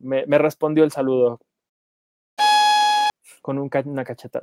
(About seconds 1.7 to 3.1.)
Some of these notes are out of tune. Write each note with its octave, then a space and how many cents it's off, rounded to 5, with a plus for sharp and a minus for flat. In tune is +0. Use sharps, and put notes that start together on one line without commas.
G#5 +15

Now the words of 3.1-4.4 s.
con un una cacheta.